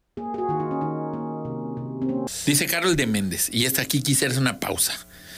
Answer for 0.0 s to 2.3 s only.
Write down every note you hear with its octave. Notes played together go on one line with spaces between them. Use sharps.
A#3 G#4
G#4
F#4
D#3 F4
D#4
C#4
D#3 D#4
A#3
C3
C3
C4
A#3 C#4